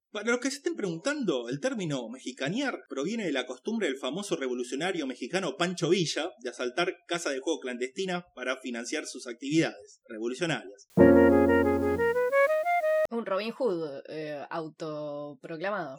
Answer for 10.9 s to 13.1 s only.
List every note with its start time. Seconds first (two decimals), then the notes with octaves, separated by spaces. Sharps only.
10.97 F2 F3 A#3 C#4 A#4
11.14 A#4
11.31 G#4
11.48 A#4
11.64 G#4
11.81 G#4
11.98 A#4
12.14 B4
12.31 C#5
12.48 D#5
12.64 F5
12.82 D#5